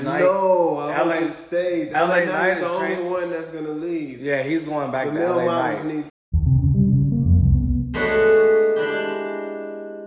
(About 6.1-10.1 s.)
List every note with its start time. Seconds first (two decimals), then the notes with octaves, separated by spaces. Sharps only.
6.33 D#2
6.46 C3
6.59 C#3
6.74 G3
6.93 C#3
7.12 A#3
7.25 F2
7.40 C2
7.55 B3
7.94 G#3 A3 B3 D4 F#4 C#5
8.76 G#3 D4 E4 G4